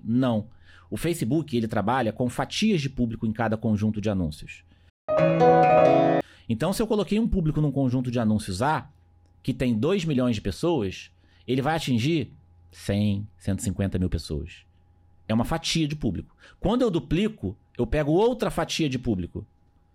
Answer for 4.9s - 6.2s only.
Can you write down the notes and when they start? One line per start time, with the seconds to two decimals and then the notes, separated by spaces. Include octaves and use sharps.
5.08 D#5
5.17 E3 C#5
5.40 B3 B4
5.48 C#5
5.63 E3
5.70 D#5
5.77 C#5 E5
5.85 C#3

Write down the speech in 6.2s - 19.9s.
Então, se eu coloquei um público num conjunto de anúncios A, que tem 2 milhões de pessoas, ele vai atingir 100, 150 mil pessoas. É uma fatia de público. Quando eu duplico, eu pego outra fatia de público.